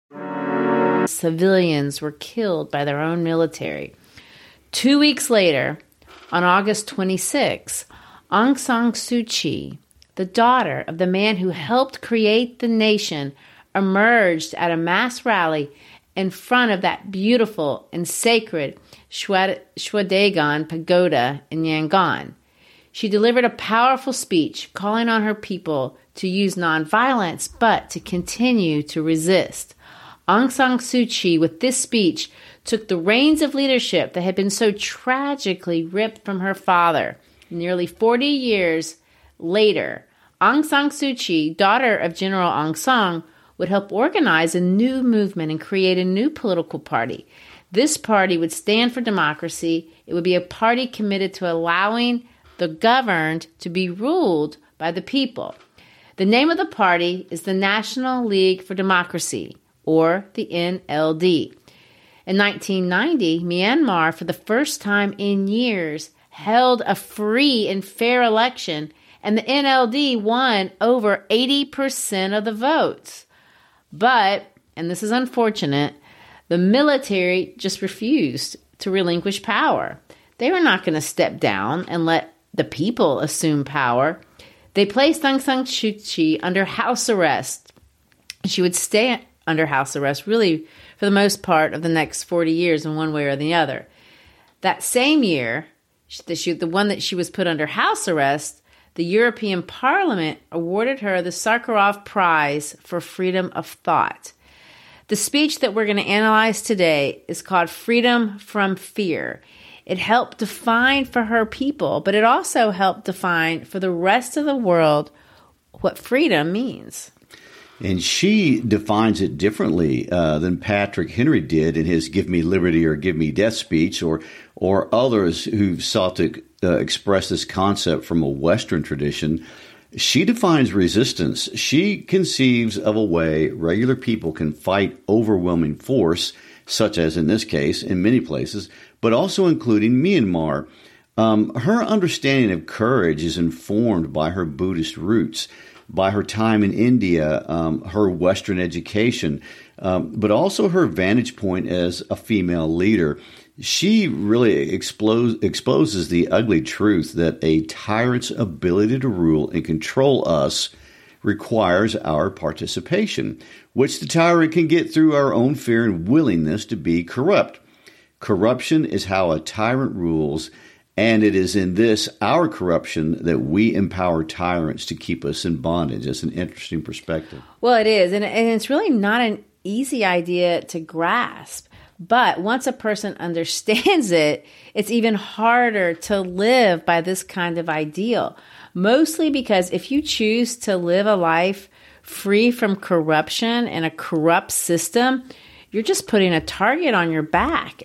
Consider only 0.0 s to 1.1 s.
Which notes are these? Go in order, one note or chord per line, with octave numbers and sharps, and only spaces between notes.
D3 F#3 A#3 C#4 F#4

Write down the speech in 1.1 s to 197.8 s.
civilians were killed by their own military. Two weeks later, on August 26, Aung San Suu Kyi, the daughter of the man who helped create the nation, emerged at a mass rally in front of that beautiful and sacred Shwedagon Pagoda in Yangon. She delivered a powerful speech calling on her people to use nonviolence but to continue to resist. Aung San Suu Kyi, with this speech, took the reins of leadership that had been so tragically ripped from her father. Nearly 40 years later, Aung San Suu Kyi, daughter of General Aung San, would help organize a new movement and create a new political party. This party would stand for democracy. It would be a party committed to allowing the governed to be ruled by the people. The name of the party is the National League for Democracy, or the NLD. In 1990, Myanmar, for the first time in years, held a free and fair election, and the NLD won over 80% of the votes. But, and this is unfortunate, the military just refused to relinquish power. They were not going to step down and let the people assume power. They placed Aung San Suu Kyi under house arrest. She would stay under house arrest really for the most part of the next 40 years in one way or the other. That same year, the, she, the one that she was put under house arrest, the European Parliament awarded her the Sakharov Prize for Freedom of Thought. The speech that we're going to analyze today is called Freedom from Fear. It helped define for her people, but it also helped define for the rest of the world what freedom means. And she defines it differently uh, than Patrick Henry did in his "Give Me Liberty" or "Give Me Death" speech, or or others who've sought to uh, express this concept from a Western tradition. She defines resistance. She conceives of a way regular people can fight overwhelming force, such as in this case, in many places, but also including Myanmar. Um, her understanding of courage is informed by her Buddhist roots, by her time in India, um, her Western education, um, but also her vantage point as a female leader. She really explos- exposes the ugly truth that a tyrant's ability to rule and control us requires our participation, which the tyrant can get through our own fear and willingness to be corrupt. Corruption is how a tyrant rules, and it is in this, our corruption, that we empower tyrants to keep us in bondage. It's an interesting perspective. Well, it is. And, and it's really not an easy idea to grasp. But once a person understands it, it's even harder to live by this kind of ideal. Mostly because if you choose to live a life free from corruption and a corrupt system, you're just putting a target on your back.